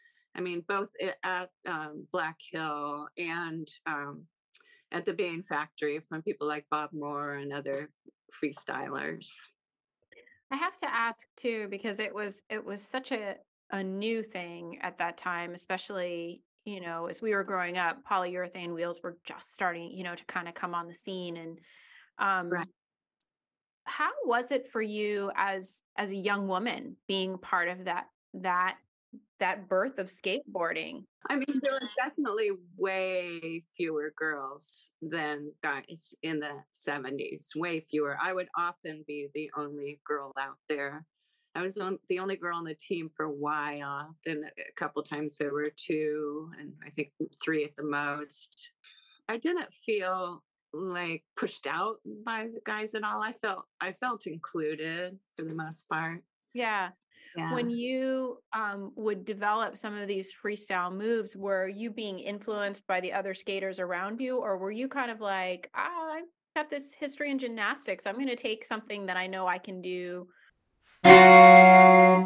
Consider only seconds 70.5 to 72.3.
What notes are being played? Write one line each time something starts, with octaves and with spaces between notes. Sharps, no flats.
F#3 F4 F#4 F5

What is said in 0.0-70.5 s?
I mean, both at um, Black Hill and um, at the Bain factory from people like Bob Moore and other freestylers. I have to ask too because it was it was such a a new thing at that time, especially you know, as we were growing up, polyurethane wheels were just starting, you know, to kind of come on the scene. And um, right. how was it for you as as a young woman being part of that that that birth of skateboarding? I mean, there were definitely way fewer girls than guys in the 70s, way fewer. I would often be the only girl out there I was on, the only girl on the team for a while. Then a couple times there were two, and I think three at the most. I didn't feel like pushed out by the guys at all. I felt I felt included for the most part. Yeah. Yeah. When you um, would develop some of these freestyle moves, were you being influenced by the other skaters around you, or were you kind of like, ah, I've got this history in gymnastics. I'm going to take something that I know I can do